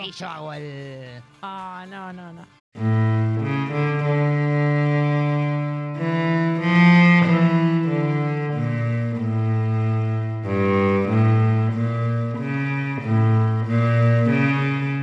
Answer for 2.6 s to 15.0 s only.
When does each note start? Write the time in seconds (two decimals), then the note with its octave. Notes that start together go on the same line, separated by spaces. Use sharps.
2.77 A2
3.41 C#3
3.72 D3
4.05 D3
5.97 E3
6.61 F3
7.26 E3
7.89 D3
8.54 A#2
9.18 A2
10.46 G2
11.09 A2
11.73 A#2
12.38 C#3
13.02 A2
13.67 A#2
14.30 C#3